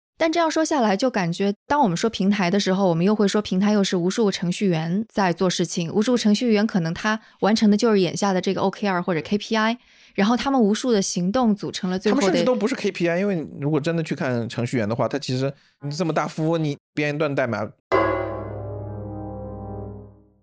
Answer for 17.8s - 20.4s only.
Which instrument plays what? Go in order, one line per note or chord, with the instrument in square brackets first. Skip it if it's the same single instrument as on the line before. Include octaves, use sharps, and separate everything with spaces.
[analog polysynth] C2 G#2 G3 [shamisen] E4 C#5 [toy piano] F#4 C5